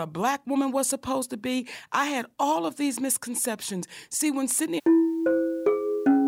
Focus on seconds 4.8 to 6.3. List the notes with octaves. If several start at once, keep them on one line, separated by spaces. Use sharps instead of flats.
E4
C5
G#4
C#4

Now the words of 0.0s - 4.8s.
a black woman was supposed to be. I had all of these misconceptions. See, when Sydney